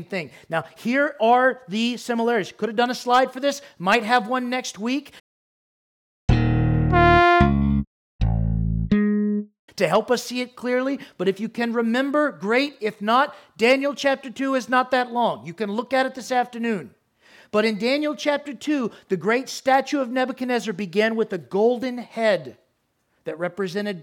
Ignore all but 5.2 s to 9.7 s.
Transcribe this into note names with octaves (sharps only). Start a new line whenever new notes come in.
D#1 A#2 D#3
F4
C#2
A1
G#3